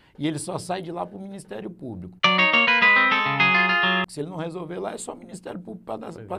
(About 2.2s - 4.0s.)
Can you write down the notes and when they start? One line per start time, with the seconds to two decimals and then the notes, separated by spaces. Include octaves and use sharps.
2.24 F#3 D5
2.38 D#4 C#5
2.53 A#3 C#5
2.67 A#3 B4
2.82 G#3 B4
2.96 C4
3.11 G#3 A4
3.26 C#3
3.40 F#3 G#4
3.55 F4
3.69 F4
3.83 F#3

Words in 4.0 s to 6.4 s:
Se ele não resolver lá, é só o Ministério Público para dar, é.